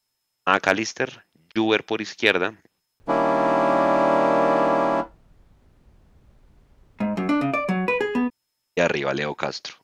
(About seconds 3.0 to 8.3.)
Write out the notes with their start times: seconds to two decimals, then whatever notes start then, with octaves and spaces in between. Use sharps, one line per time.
3.08 D#3 G3 A#3 C#4 D4 E4
7.00 G#2
7.17 F#2
7.29 D4
7.41 C#3
7.54 D5
7.69 F#3
7.88 B4
8.01 G#4
8.15 B3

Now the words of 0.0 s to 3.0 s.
A Calister, Juber por izquierda